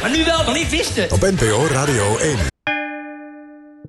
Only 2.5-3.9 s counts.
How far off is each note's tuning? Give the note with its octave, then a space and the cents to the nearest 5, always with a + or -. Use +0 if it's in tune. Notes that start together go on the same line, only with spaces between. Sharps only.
D4 +20 D5 +40 G#5 -35